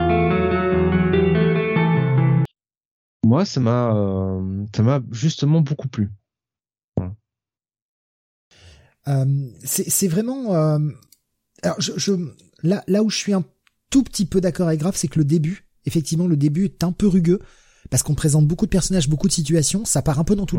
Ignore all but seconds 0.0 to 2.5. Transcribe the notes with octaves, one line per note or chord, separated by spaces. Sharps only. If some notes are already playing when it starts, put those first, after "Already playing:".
Already playing: E2 F4
A3
F#3
F#3
E2
F#3
E3 G4
A3
A3
E3 A4
C3
E3